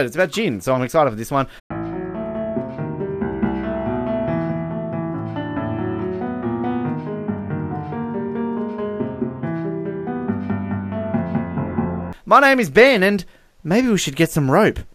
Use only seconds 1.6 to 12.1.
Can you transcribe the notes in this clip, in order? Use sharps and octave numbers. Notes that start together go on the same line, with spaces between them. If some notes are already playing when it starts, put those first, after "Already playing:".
A1
F#3
A3
A3
C3
D#3
G3
C2
C2
A3
B2
A3
E3
E3
A3
E3
A2
D4
A2
F#3
F#3
B3
A#2
B3
D#3
G#3
G2
D#3
D3
A#3
G3
A#3
G#3
G#3
C3
C3
E3
G3
G3
B3
G2
G2
G2
A3
F2
F2
F1
F2